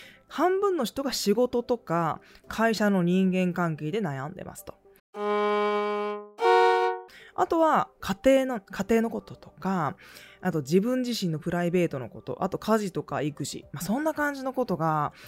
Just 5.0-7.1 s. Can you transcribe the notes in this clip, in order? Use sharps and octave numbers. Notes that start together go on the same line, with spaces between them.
G#3
F#4 A#4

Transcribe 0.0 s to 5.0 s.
半分の人が仕事とか会社の人間関係で悩んでますと。